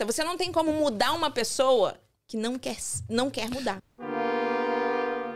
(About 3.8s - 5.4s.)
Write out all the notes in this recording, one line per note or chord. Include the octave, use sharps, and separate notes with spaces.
D3 A#3 B3 F4 G4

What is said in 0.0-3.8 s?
Você não tem como mudar uma pessoa que não quer, não quer mudar.